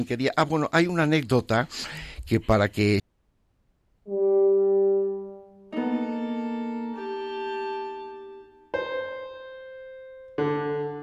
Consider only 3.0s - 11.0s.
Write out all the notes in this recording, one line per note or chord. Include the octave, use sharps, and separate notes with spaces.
G3
A#3 B3 D#4 A4
G4 A5
C5
D3